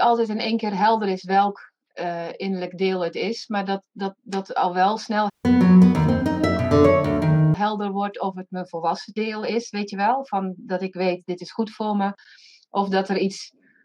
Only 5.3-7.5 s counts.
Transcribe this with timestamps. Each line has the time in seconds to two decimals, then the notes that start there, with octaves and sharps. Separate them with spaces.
5.45 B3
5.61 F#3
5.82 B3
5.95 D#2
6.08 C4
6.26 D#4
6.44 E5
6.59 B2
6.71 D3
6.84 C#5
7.04 D2
7.22 D#3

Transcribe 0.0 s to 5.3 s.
altijd in één keer helder is welk uh, innerlijk deel het is, maar dat, dat, dat al wel snel